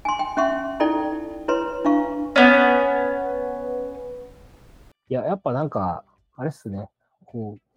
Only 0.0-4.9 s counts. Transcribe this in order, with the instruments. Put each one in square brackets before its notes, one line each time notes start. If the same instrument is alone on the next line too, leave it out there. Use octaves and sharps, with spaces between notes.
[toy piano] G#5 C6
G5
C#4 E5 F#5 C6 C#6
D#4 E4 A4 D5 G5
E4 B4 C#5 C6
D4 E4 F5 C#6
[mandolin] B3 C#4